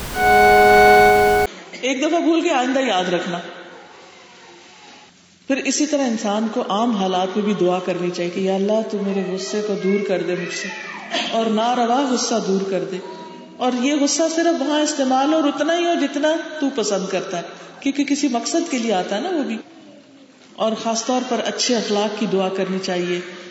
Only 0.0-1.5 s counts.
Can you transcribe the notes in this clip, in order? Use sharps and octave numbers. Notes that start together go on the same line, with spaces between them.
G#3 F#5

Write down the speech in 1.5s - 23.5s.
ایک دفعہ بھول کے آئندہ یاد رکھنا۔ پھر اسی طرح انسان کو عام حالات میں بھی دعا کرنی چاہیے کہ یا اللہ، تو میرے غصے کو دور کر دے مجھ سے، اور نہ روا غصہ دور کر دے۔ اور یہ غصہ صرف وہاں استعمال ہو، اور اتنا ہی ہو جتنا تو پسند کرتا ہے۔ کیونکہ کسی مقصد کے لیے آتا ہے نا وہ بھی۔ اور خاص طور پر اچھے اخلاق کی دعا کرنی چاہیے۔